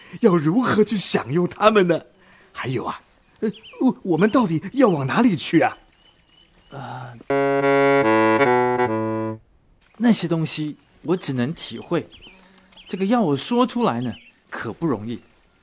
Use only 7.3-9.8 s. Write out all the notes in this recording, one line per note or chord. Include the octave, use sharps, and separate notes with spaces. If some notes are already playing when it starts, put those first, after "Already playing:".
Already playing: C#3
C#3
A2
C#3
B2
B2
A2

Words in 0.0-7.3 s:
要如何去享用它们呢？还有啊，呃，我我们到底要往哪里去啊？呃，